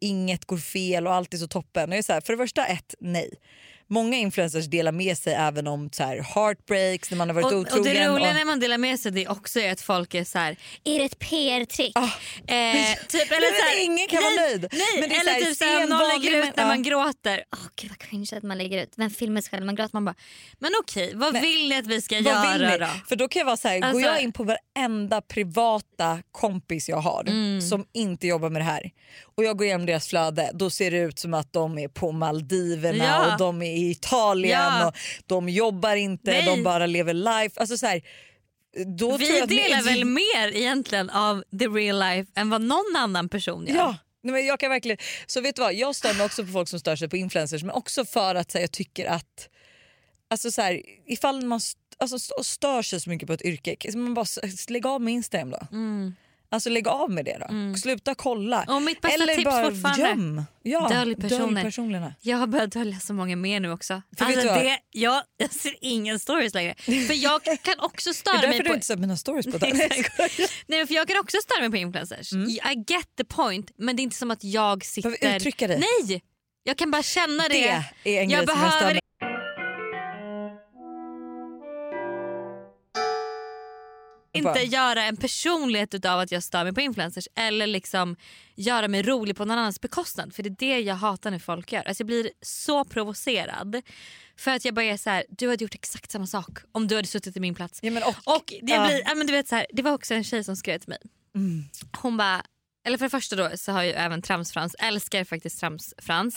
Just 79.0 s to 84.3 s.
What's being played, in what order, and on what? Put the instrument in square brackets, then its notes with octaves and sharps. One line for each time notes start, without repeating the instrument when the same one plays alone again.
[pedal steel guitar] F#3 A#3 B3 D4 F4
D5 F6
F#3 F4 B4 F#6
F4 A4
F3 F#4 G4
G#3
[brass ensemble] B3 E4
[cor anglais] D4
[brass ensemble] B2 G3 [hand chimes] F4
[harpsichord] G4 A4 E5 F#5 G#5